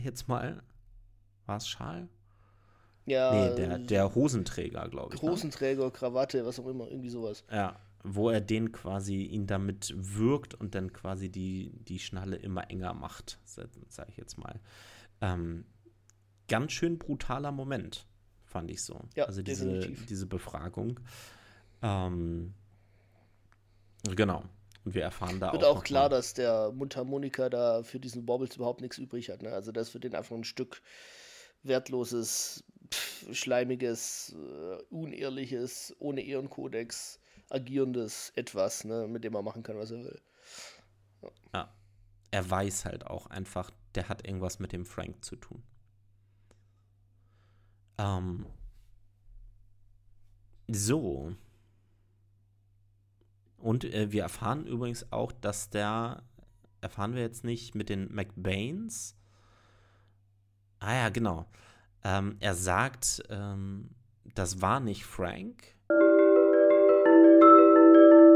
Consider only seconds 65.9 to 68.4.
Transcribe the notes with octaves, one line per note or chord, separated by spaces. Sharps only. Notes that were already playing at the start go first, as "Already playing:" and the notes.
Already playing: E4 D5 F6
G4
G4
B4
D5
G4
B4
E4
D5
G4 E6
B4
E4
D5
E4